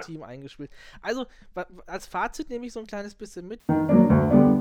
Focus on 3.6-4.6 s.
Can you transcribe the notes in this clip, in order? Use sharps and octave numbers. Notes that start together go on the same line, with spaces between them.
D#3
F#3 A#3 D4
D2
D3 G3 B3 D4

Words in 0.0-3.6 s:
Team eingespielt. Also als Fazit nehme ich so ein kleines bisschen mit.